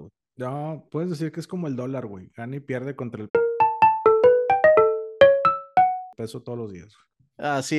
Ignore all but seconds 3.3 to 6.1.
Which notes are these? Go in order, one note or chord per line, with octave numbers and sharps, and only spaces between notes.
A#4
A5
A5
A4
B4
G5
D#5
A4
C#5
E6
F#5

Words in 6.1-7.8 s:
peso todos los días. Güey. Así